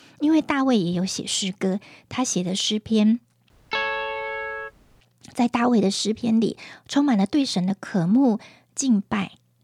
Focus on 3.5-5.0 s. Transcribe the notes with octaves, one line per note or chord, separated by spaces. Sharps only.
A4 C#5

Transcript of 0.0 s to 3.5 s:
因为大卫也有写诗歌，他写的诗篇，